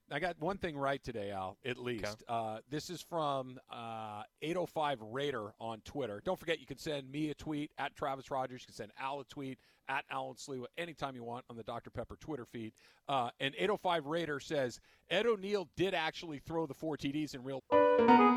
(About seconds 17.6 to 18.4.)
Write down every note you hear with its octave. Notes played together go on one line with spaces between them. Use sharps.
D4 B4
A#3
B3 A#4
G#4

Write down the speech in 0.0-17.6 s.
I got one thing right today, Al. At least okay. uh, this is from uh, 805 Raider on Twitter. Don't forget, you can send me a tweet at Travis Rogers. You can send Al a tweet at Alan Slewa anytime you want on the Dr Pepper Twitter feed. Uh, and 805 Raider says Ed O'Neill did actually throw the four TDs in real